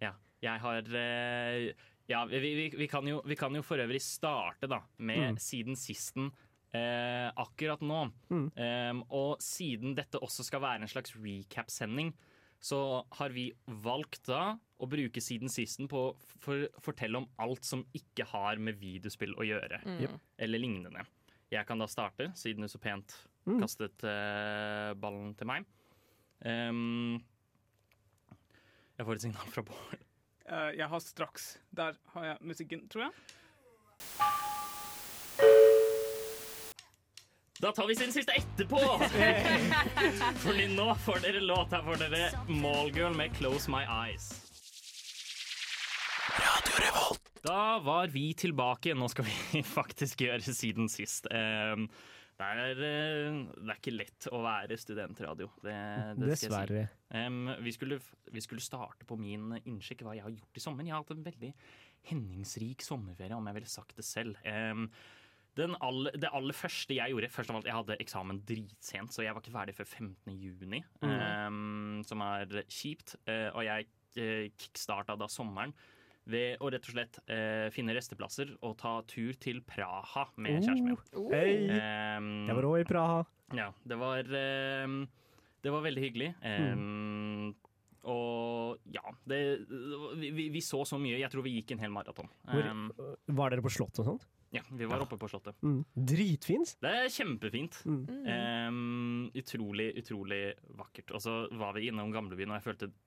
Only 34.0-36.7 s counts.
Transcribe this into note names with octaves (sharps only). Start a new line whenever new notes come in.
G#5 D6
A4 C#5